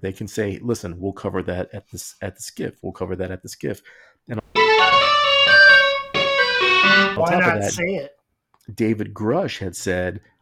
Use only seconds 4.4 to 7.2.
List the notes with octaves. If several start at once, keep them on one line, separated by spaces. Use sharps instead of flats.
A4 B5
A5
C#5 F#5
C#6
C#5
D5 E6
C#5
D5 G6
C#5
C#5
B4 G6
F#4
G3 F#6